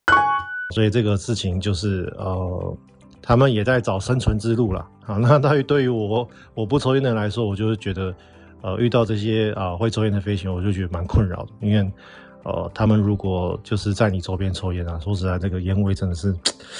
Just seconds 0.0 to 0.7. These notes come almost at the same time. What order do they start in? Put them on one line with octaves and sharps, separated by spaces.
F#6 C#6 G#5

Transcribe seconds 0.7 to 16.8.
所以这个事情就是呃。他们也在找生存之路了啊！那对于对于我我不抽烟的人来说，我就是觉得，呃，遇到这些啊会抽烟的飞行，我就觉得蛮困扰的，因为呃，他们如果就是在你周边抽烟啊，说实在，这个烟味真的是